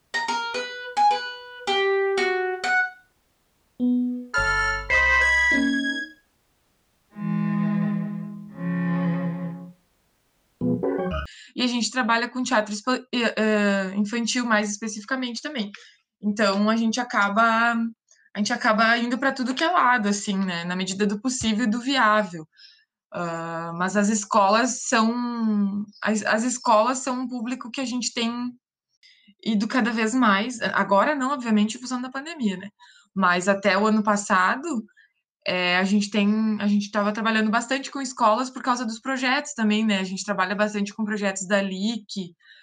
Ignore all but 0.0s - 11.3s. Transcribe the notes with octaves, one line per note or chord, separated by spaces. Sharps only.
A#5
A#4
B4
G#5
B4
G4
F#4
F#5
B3
G1 A4 C#5 B5 F6
C2 C5 D#5 B5 D#6
G#6
A#3 C#4 D#4
E3 G#3
C#3 F3
B2 F3 G#3 B3
C#4 F#4 G4 A4 B4
F#3 C#5 G5
D2 D#5 D#6 F6 F#6